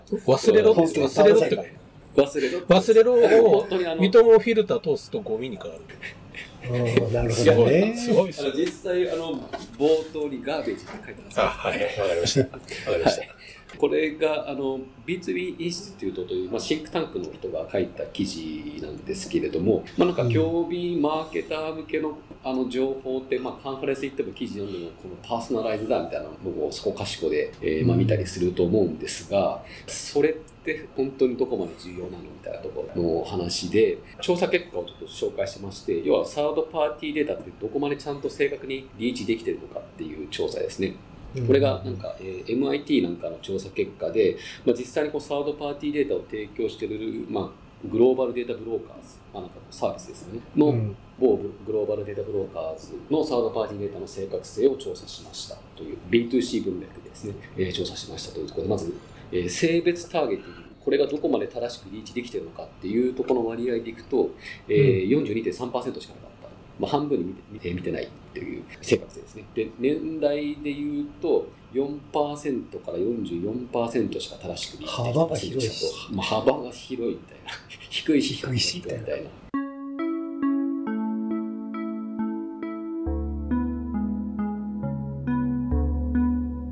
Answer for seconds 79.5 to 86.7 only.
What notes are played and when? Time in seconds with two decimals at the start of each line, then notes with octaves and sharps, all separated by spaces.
79.54 C#4
79.99 E4
80.43 C#4
80.87 A3
81.31 E4
81.74 E4
82.19 A3
82.63 E4
83.06 D2
83.51 B3
83.94 G#3
84.39 G#3
84.83 C#3
85.27 B3
85.71 D2
86.15 B3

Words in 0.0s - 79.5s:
忘れろって、忘れろって。忘れろ忘れろを、三友フィルター通すとゴミに変わる。なるほどね。すごいすごい。実際、あの、冒頭にガーベージって書いてます。あ、はい。わかりました。わかりました。これが、あの、B2B インスティテュートという、まあ、シンクタンクの人が書いた記事なんですけれども、まあ、なんか、競技マーケター向けの、あの、情報って、まあ、カンファレンス行っても記事読んでも、このパーソナライズだみたいなのをそこかしこで、えー、まあ、見たりすると思うんですが、それって本当にどこまで重要なのみたいなところの話で、調査結果をちょっと紹介しまして、要はサードパーティーデータってどこまでちゃんと正確にリーチできてるのかっていう調査ですね。これがなんか、えー、MIT なんかの調査結果で、まあ、実際にこうサードパーティーデータを提供している、まあ、グローバルデータブローカーズ、まあ、なんかサービスですよね、の、うん、某グローバルデータブローカーズのサードパーティーデータの正確性を調査しました。という B2C 文脈でですね、えー、調査しましたというところで、まず、えー、性別ターゲティング、これがどこまで正しくリーチできているのかっていうところの割合でいくと、えー、42.3%しかなかった。まあ、半分に見て見てないっていう正確性ですね。で、年代で言うと、4%から44%しか正しくリーチできて幅が広いまあ、幅が広いみたいな。低いし、低いしみたいな。